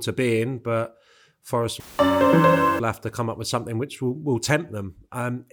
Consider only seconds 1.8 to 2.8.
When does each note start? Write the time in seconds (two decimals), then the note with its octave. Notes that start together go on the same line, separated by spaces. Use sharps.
1.99 F#2 D5
2.21 C5
2.33 E3
2.44 C5